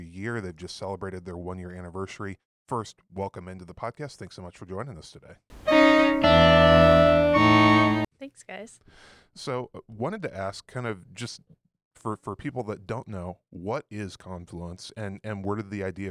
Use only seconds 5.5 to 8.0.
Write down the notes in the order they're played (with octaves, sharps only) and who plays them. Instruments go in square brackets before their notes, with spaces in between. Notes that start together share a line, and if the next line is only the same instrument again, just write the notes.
[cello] C#4 D#4 [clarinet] D#5
[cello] E2 [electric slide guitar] D4 [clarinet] E5
[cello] A2 D#4 [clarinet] C#6